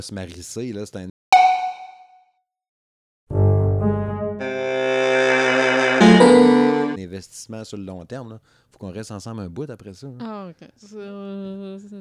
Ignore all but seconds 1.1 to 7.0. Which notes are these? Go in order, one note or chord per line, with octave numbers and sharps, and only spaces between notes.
F#5
G1
G#3
C3
F#3 G#3 A3 F4
D3 B3 A#4 B4